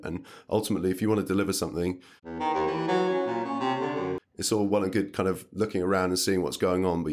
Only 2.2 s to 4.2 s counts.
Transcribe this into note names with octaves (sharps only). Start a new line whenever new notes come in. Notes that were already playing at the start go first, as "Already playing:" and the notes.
E2
D#3
D#2
E3
F#3
C#4
A#2
C#4
C3
D3
F#2